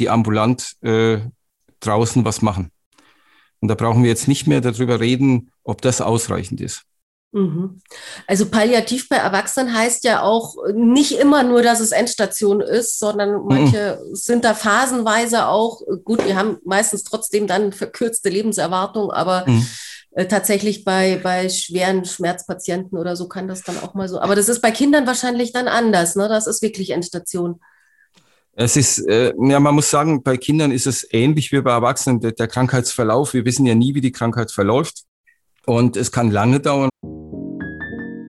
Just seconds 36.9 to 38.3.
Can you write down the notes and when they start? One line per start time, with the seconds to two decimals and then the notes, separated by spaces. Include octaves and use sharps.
37.03 D#2
37.32 C#3 F#3 A#3 D#4
37.60 D#2 G#6
37.81 A6
37.89 C#3 F#3 A#3 D#4
37.99 A6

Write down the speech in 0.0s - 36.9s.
die ambulant äh, draußen was machen. Und da brauchen wir jetzt nicht mehr darüber reden, ob das ausreichend ist. Mhm. Also palliativ bei Erwachsenen heißt ja auch nicht immer nur, dass es Endstation ist, sondern manche mhm. sind da phasenweise auch, gut, wir haben meistens trotzdem dann verkürzte Lebenserwartung, aber mhm. äh, tatsächlich bei, bei schweren Schmerzpatienten oder so kann das dann auch mal so. Aber das ist bei Kindern wahrscheinlich dann anders, ne? Das ist wirklich Endstation. Es ist, äh, ja, man muss sagen, bei Kindern ist es ähnlich wie bei Erwachsenen. Der, der, Krankheitsverlauf, wir wissen ja nie, wie die Krankheit verläuft. Und es kann lange dauern,